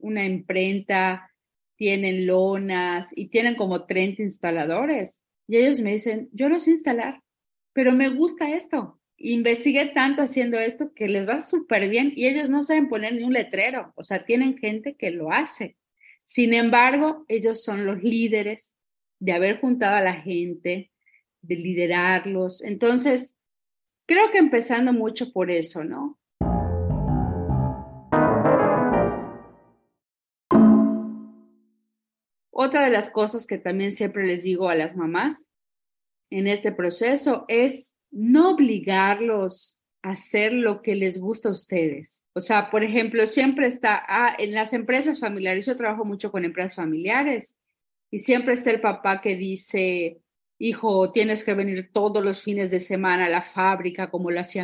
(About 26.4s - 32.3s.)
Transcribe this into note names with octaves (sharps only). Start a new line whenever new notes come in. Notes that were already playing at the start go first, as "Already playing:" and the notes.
A#1
F2
G1
B1
F2
C2
D#3 A3 B3 D#4 F4 B4
A2 D3 G#3
D#3 C4 D4 E4
E3 G#3 D4 E4 G#4 C#5
B3
A#1 A#2 G4 G5 A#5
A3 C#4 F4 C6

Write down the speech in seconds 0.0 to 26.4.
una imprenta, tienen lonas y tienen como 30 instaladores. Y ellos me dicen, yo no sé instalar, pero me gusta esto investigué tanto haciendo esto que les va súper bien y ellos no saben poner ni un letrero, o sea, tienen gente que lo hace. Sin embargo, ellos son los líderes de haber juntado a la gente, de liderarlos. Entonces, creo que empezando mucho por eso, ¿no?